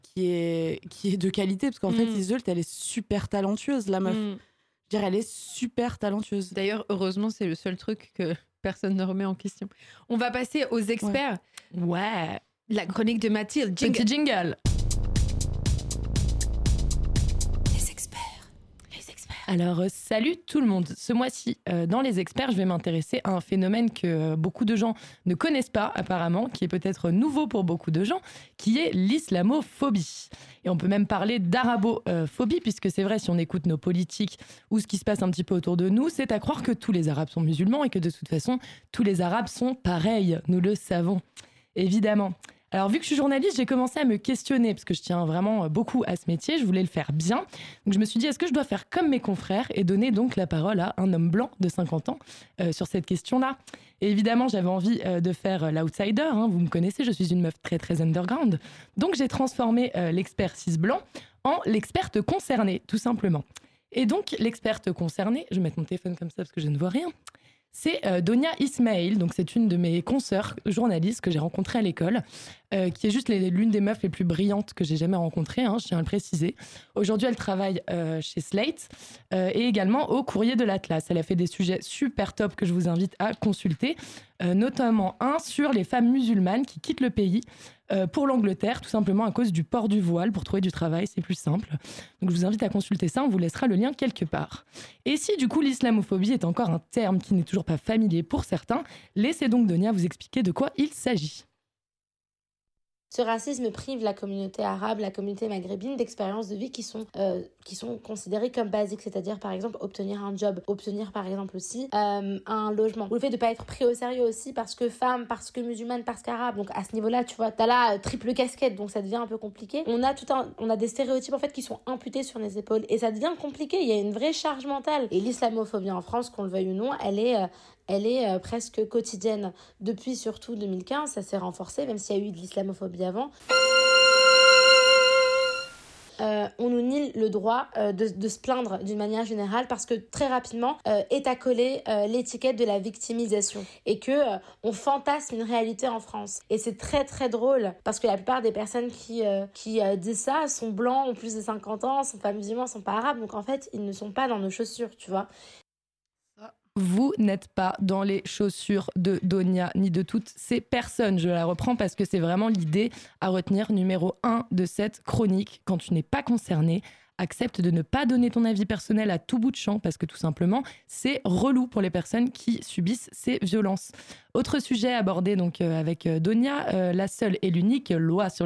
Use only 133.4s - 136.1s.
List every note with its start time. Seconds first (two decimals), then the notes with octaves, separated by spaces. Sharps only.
133.51 C5 F6